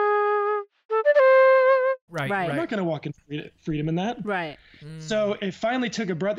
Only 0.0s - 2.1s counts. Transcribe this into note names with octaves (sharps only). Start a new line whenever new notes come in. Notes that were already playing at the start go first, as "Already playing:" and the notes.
Already playing: G#4
A4
D5
D5
C5